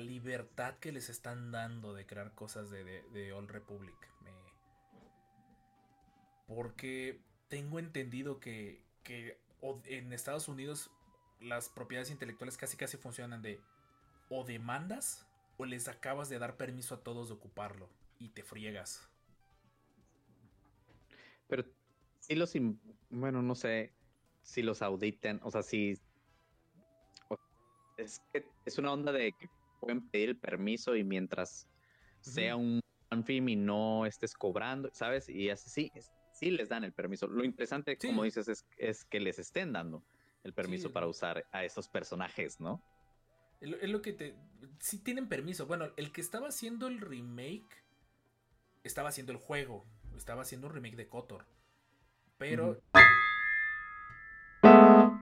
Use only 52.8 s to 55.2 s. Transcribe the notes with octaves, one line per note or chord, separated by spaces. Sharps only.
D#6 G#6 A6 B6 C7
G#3 A3 B3 E5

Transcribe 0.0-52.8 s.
libertad que les están dando de crear cosas de, de, de Republic. Me- Porque tengo entendido que, que en Estados Unidos las propiedades intelectuales casi casi funcionan de o demandas o les acabas de dar permiso a todos de ocuparlo y te friegas. Pero sí los, bueno, no sé si los auditen, o sea, si es que es una onda de que pueden pedir el permiso y mientras sea un film y no estés cobrando, ¿sabes? Y así sí, sí les dan el permiso. Lo interesante, Sí. como dices, es, es que les estén dando el permiso Sí. para usar a esos personajes, ¿no? Es lo, es lo que te. Sí tienen permiso. Bueno, el que estaba haciendo el remake. Estaba haciendo el juego. Estaba haciendo un remake de Kotor. Pero